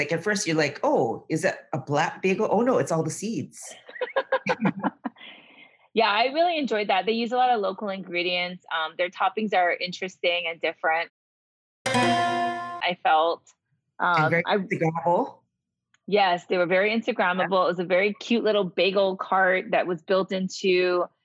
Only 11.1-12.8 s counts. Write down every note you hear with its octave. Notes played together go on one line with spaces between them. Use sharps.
C4
B3
F4